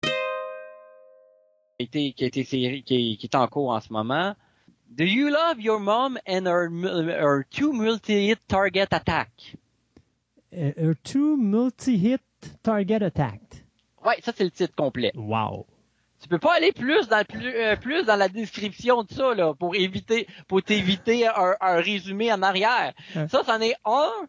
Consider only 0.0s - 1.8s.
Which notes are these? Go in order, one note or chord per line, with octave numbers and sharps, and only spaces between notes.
C5 D#5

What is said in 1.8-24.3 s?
été qui a été série qui est, en cours en ce moment. Do you love your mom and her, her two multi-hit target attack? Uh, her two multi-hit target attack. Ouais, ça c'est le titre complet. Wow tu peux pas aller plus dans plus, euh, plus dans la description de ça là pour éviter pour t'éviter un, un, résumé en arrière. Ça, c'en est un,